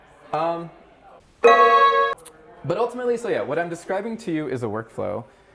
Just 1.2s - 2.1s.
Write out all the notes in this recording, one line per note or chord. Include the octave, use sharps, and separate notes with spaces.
A#4 C#5 F5 C#6